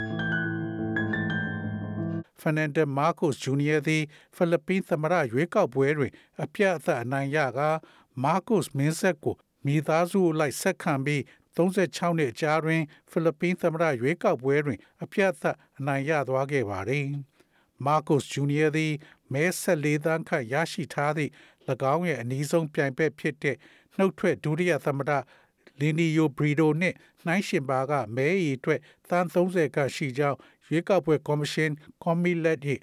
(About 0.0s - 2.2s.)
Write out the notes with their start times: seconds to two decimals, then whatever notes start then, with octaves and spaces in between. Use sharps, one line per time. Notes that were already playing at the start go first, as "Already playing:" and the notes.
Already playing: A2 G#6
0.10 E3
0.19 G6
0.27 E3 F#6
0.44 A2
0.62 E3
0.79 A2
0.96 G#2 G#6
1.13 E3 A6
1.30 E3 G6
1.47 G#2
1.64 G#2
1.82 G#2
1.98 E3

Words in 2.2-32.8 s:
ဖာနန်ဒက်မာကိုစ်ဂျူနီယာသည်ဖိလစ်ပင်သမ္မတရွေးကောက်ပွဲတွင်အပြတ်အသတ်အနိုင်ရကမာကိုစ်မင်းဆက်ကိုမိသားစုလိုက်ဆက်ခံပြီး 36နှစ်ကြာတွင်ဖိလစ်ပင်သမ္မတရွေးကောက်ပွဲတွင်အပြတ်အသတ်အနိုင်ရသွားခဲ့ပါသည် မာကိုစ်ဂျူနီယာသည်မဲဆက်လေးသန်းခန့်ရရှိထားသည့်၎င်းရဲ့အနည်းဆုံးပြိုင်ဘက်ဖြစ်တဲ့နှုတ်ထွက်ဒုတိယသမ္မတလီနီယိုဘရီဒိုနှင့်နှိုင်းရှင်ပါကမဲရီအတွက် သန်း30ကရှိကြောင်းရွေးကောက်ပွဲကော်မရှင်ကွန်မီလက်၏